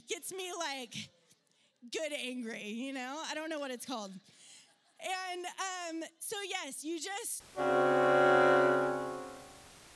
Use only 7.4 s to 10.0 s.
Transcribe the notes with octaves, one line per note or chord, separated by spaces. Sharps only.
C#3 C4 D4 F#4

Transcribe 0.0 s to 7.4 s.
gets me like good angry, you know? I don't know what it's called. And um, so, yes, you just